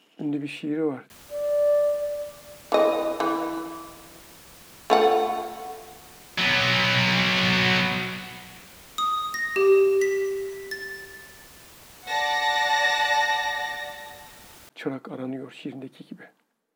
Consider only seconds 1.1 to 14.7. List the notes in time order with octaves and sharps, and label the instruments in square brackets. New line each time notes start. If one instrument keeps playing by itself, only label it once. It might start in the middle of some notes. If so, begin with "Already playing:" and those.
[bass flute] D5
[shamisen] E3 D#5
E3
A3 F4 F#5
[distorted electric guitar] F#3 B3
[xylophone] D#6
A#6
G4
B6
A6
[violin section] D5 F#5 A5 A#6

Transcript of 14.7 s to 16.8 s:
Çırak aranıyor şiirindeki gibi.